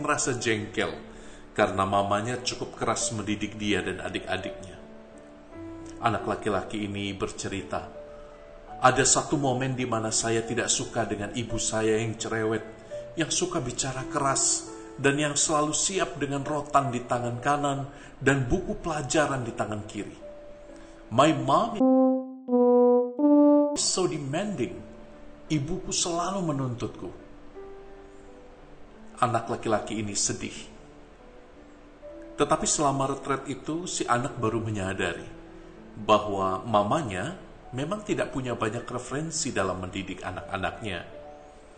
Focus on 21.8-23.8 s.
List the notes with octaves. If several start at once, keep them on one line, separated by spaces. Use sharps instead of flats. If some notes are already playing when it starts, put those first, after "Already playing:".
Already playing: C4
B3
D4